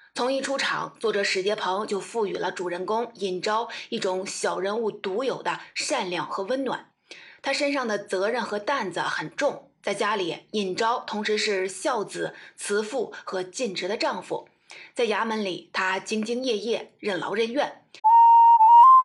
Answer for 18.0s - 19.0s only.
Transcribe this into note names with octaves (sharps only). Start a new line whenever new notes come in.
A5
A#5
A5
A#5
C6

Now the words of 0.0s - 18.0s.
从一出场，作者史杰鹏就赋予了主人公尹昭一种小人物独有的善良和温暖。他身上的责任和担子很重，在家里，尹昭同时是孝子、慈父和尽职的丈夫；在衙门里，他兢兢业业、任劳任怨；